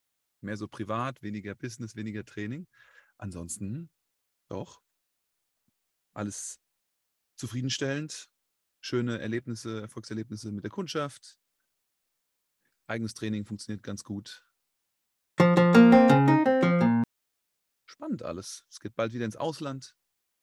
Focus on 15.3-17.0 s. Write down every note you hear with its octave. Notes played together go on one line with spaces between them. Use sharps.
F3
F3
A#3
C4
C#3
D#4
C4
F3
A#2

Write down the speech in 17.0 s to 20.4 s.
Spannend alles. Es geht bald wieder ins Ausland.